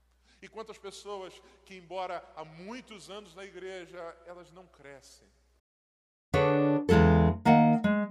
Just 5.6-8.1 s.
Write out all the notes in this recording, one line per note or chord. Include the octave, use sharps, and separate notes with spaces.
D3 D4 G#4 B4 C#5
E2 C#3 G#3 E4 A4
D#3 A#3 D#5 F#5
G#3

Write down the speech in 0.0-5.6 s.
E quantas pessoas que, embora há muitos anos na igreja, elas não crescem,